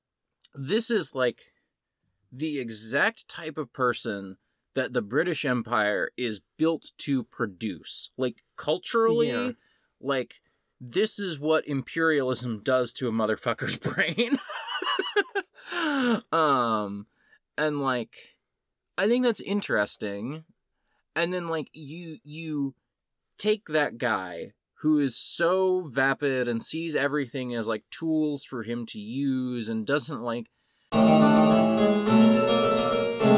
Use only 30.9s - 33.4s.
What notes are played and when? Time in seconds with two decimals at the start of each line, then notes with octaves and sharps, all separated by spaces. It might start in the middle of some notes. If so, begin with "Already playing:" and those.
30.92 A2 D#3 E3 G3 D#4
31.07 D#3 D#4
31.20 D3 D4
31.35 D#3 D#4
31.50 E3 E4
31.77 G#3 G#4
32.06 B2 F#3 A3 A4
32.21 A#4
32.33 A4
32.47 A#3 A#4
32.63 A3 A4
32.77 A#3 A#4
32.91 A#3 A#4
33.20 C3 F3 G#3 A3 A4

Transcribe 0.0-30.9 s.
this is like the exact type of person that the British Empire is built to produce. Like culturally, Yeah. like this is what imperialism does to a motherfucker's brain. um and like I think that's interesting. And then like you you take that guy who is so vapid and sees everything as like tools for him to use and doesn't like